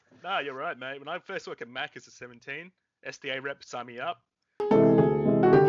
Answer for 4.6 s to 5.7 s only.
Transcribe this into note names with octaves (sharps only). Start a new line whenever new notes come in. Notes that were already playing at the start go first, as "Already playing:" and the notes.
Already playing: G#4
C3 E3 G#3 A4
D2 G#4
C3 E3 G#3
F#4
D3 G4